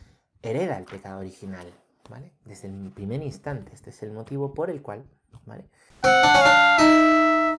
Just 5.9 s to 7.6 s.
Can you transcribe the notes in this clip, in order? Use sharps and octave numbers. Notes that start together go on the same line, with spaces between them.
C4 F#5
D4
C#4
D4 F5
D#4 E5